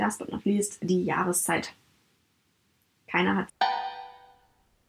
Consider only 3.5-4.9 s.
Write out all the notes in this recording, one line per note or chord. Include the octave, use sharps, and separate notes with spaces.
B4 F#5 G5 A5 A#5